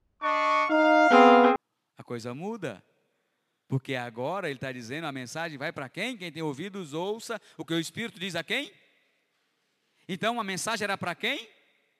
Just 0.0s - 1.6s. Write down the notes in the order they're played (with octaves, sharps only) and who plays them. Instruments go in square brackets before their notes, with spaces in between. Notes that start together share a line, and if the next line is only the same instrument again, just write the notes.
[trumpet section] D4 D#5 C#6
[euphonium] D#4 [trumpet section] F5
[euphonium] B3 [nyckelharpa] C4 G#4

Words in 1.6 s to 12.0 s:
a coisa muda. Porque agora ele está dizendo: a mensagem vai para quem? Quem tem ouvidos, ouça o que o Espírito diz a quem? Então a mensagem era para quem?